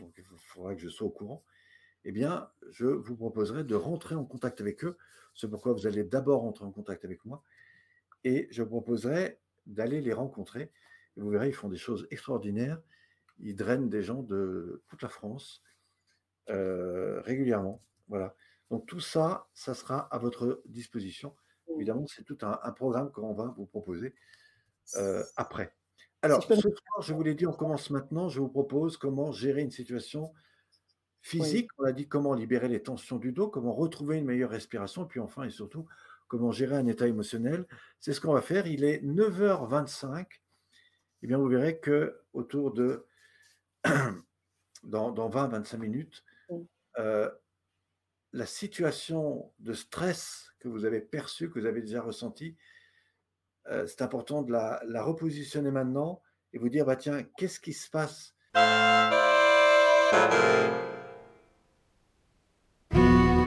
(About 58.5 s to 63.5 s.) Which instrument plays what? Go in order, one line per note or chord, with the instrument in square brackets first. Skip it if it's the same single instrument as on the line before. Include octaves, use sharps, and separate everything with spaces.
[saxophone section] A2 C5 E5 F5
E4 C5 D5
A2 F3 F#3 G#3 F4 F#4
A2 C3 F3 F#3 G#4 A#4
[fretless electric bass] D#1 F3 [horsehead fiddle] B3 F#4